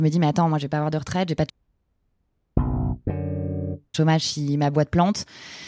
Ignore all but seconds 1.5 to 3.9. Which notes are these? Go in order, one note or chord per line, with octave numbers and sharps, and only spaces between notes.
F#1 B1
F#2 D3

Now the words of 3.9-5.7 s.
chômage si ma boîte plante.